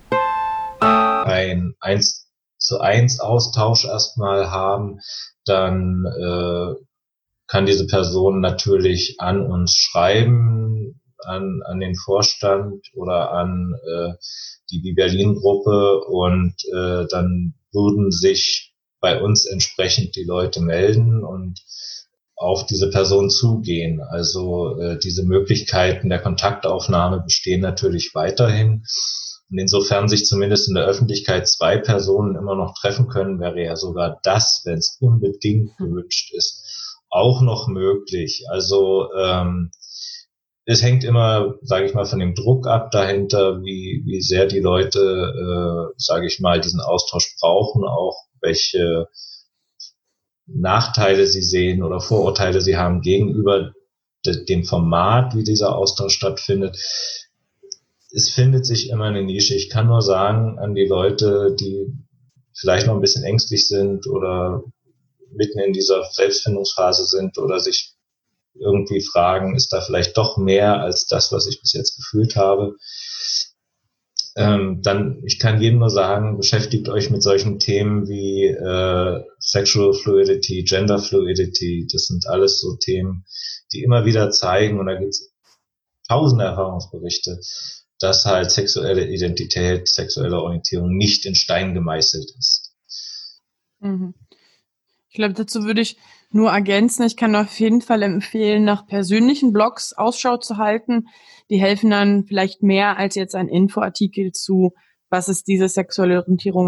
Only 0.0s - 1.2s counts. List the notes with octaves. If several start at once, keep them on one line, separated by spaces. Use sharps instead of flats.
C5 A5
A3 C#4 E5 G5 D#6 E6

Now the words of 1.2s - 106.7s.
ein eins zu eins Austausch erstmal haben, dann äh, kann diese Person natürlich an uns schreiben, an, an den Vorstand oder an äh, die Berlin-Gruppe und äh, dann würden sich bei uns entsprechend die Leute melden und auf diese Person zugehen. Also äh, diese Möglichkeiten der Kontaktaufnahme bestehen natürlich weiterhin. Und insofern sich zumindest in der Öffentlichkeit zwei Personen immer noch treffen können, wäre ja sogar das, wenn es unbedingt hm. gewünscht ist, auch noch möglich. Also ähm, es hängt immer, sage ich mal, von dem Druck ab dahinter, wie, wie sehr die Leute, äh, sage ich mal, diesen Austausch brauchen, auch welche Nachteile sie sehen oder Vorurteile sie haben gegenüber de, dem Format, wie dieser Austausch stattfindet es findet sich immer eine Nische. Ich kann nur sagen an die Leute, die vielleicht noch ein bisschen ängstlich sind oder mitten in dieser Selbstfindungsphase sind oder sich irgendwie fragen, ist da vielleicht doch mehr als das, was ich bis jetzt gefühlt habe. Ähm, dann, ich kann jedem nur sagen, beschäftigt euch mit solchen Themen wie äh, Sexual Fluidity, Gender Fluidity. Das sind alles so Themen, die immer wieder zeigen, und da gibt es tausende Erfahrungsberichte, dass halt sexuelle Identität, sexuelle Orientierung nicht in Stein gemeißelt ist. Mhm. Ich glaube, dazu würde ich nur ergänzen, ich kann auf jeden Fall empfehlen, nach persönlichen Blogs Ausschau zu halten. Die helfen dann vielleicht mehr als jetzt ein Infoartikel zu, was ist diese sexuelle Orientierung,